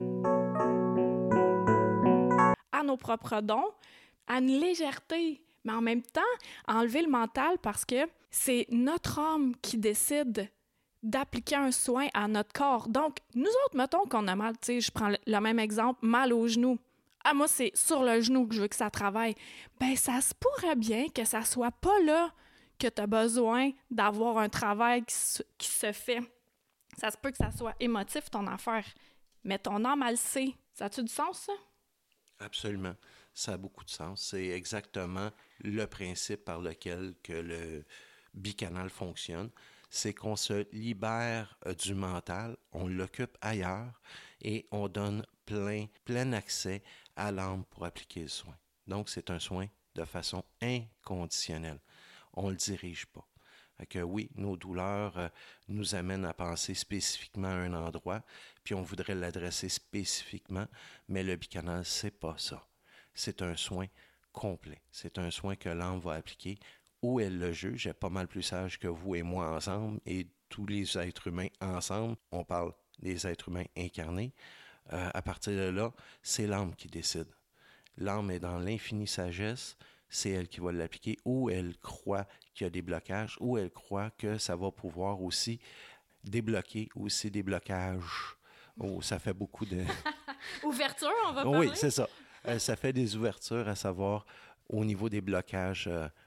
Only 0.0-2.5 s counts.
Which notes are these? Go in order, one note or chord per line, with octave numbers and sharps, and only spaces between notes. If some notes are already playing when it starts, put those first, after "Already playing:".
Already playing: B2 F#3 B4
B2 F#3 A4 C#5
D#5
B2 F#3 A4 C#5
B2 F#3
A2 F#3 B4
A2 F#3 B4
B2 F#3
B4
A4 C#5